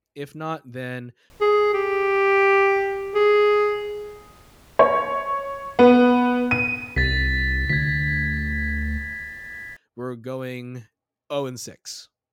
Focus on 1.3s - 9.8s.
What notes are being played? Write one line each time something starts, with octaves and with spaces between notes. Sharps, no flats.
G#4
G4
G#4
C#5
B3
D#7
C2 A6 B6
D2 G#6 B6